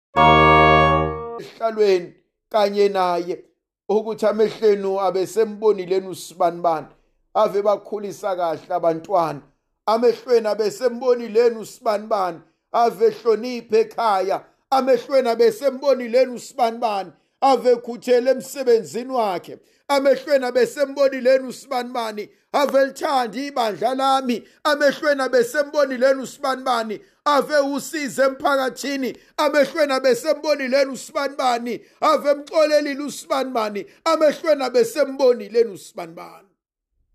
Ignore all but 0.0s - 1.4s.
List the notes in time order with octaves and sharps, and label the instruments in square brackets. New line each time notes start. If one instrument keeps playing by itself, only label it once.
[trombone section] D#2 [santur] A#3 [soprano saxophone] C#5